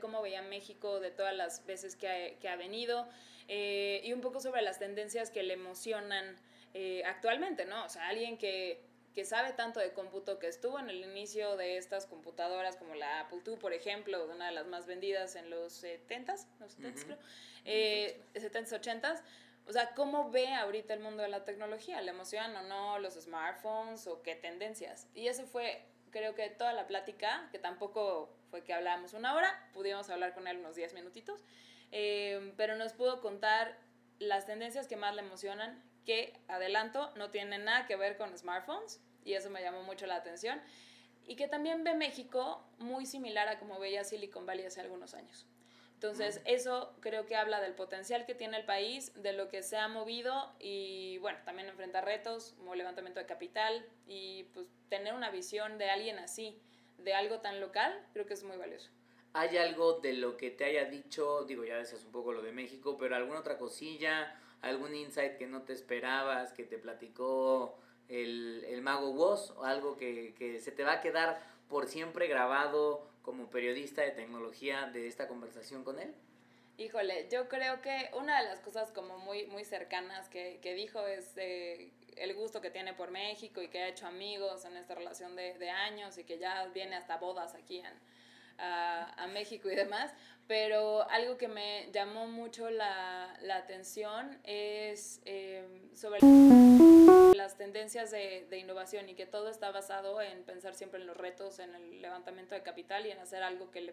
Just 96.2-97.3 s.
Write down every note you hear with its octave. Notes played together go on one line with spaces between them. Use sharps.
C#4
B3
E4
F#4